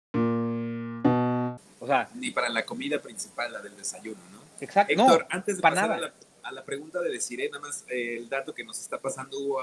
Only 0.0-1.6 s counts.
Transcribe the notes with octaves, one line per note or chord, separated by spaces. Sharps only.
A#2
B2